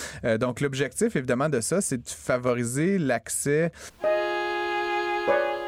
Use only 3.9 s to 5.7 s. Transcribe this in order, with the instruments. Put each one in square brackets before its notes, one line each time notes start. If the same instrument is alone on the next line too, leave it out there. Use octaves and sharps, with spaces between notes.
[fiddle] F4 G#4 [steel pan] D#5
[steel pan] B4 C#5 D5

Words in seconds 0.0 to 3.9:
Euh, donc, l'objectif, évidemment, de ça, c'est de favoriser l'accès,